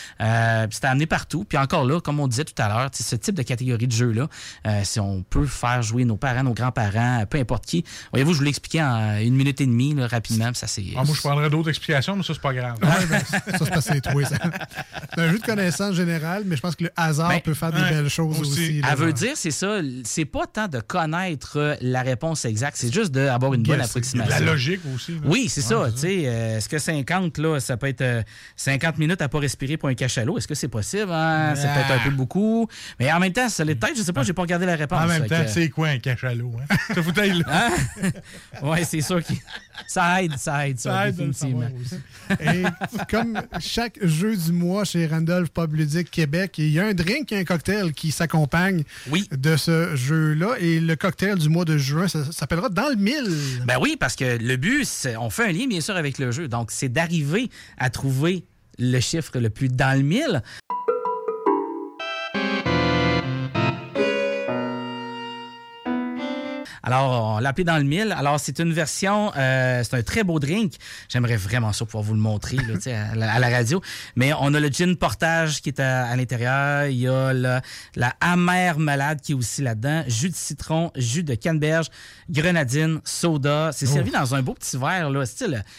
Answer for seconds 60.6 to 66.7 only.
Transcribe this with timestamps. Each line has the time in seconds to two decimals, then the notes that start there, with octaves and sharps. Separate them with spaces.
60.70 B5
60.88 A4 B4
61.05 B5
61.28 A4
61.46 D4 E4 F4 G4 B5
62.00 E5 G5
62.34 G3 G#3 C4 G4 C#5
62.66 E2 B2 F3 D4 B4 C5
63.22 C3
63.55 A2 C3 F3 E4 D#5 A#5
63.95 G#3 C#4 B4 C#5
64.48 B2 A#4
65.86 B3 E4
66.17 C4 D4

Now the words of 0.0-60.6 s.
Euh, puis c'est à amener partout. Puis encore là, comme on disait tout à l'heure, ce type de catégorie de jeu-là, euh, si on peut faire jouer nos parents, nos grands-parents, peu importe qui. Voyez-vous, je vous l'ai expliqué en une minute et demie, là, rapidement. ça, c'est. Ah, moi, je prendrais d'autres explications, mais ça, c'est pas grave. Ouais, ben, ça, c'est parce que c'est toi, ça. C'est un jeu de connaissance générale, mais je pense que le hasard Ben, peut faire des belles choses aussi. là. Elle veut dire, c'est ça, c'est pas tant de connaître euh, la réponse exacte, c'est juste d'avoir une bonne approximation. La logique aussi. là. Oui, c'est Ouais, ça. Tu sais, euh, est-ce que 50, là, ça peut être euh, 50 minutes à pas respirer pour un cachalot? Est-ce que c'est possible? hein? C'est Ah. peut-être un peu beaucoup. Mais en même temps, ça l'est peut-être, je sais pas, j'ai pas regardé la réponse. En même temps, que- c'est quoi un cachalot? Hein? Ça foutait là. Hein? ouais, c'est sûr que ça aide, ça aide, ça, Ça aide définitivement. Et comme chaque jeu du mois chez Randolph Pub Ludique Québec, il y a un drink et un cocktail qui s'accompagnent de ce jeu-là. Et le cocktail du mois de juin, ça, ça s'appellera Dans le mille. Ben oui, parce que le but, on fait un lien bien sûr avec le jeu. Donc, c'est d'arriver à trouver le chiffre le plus dans le mille.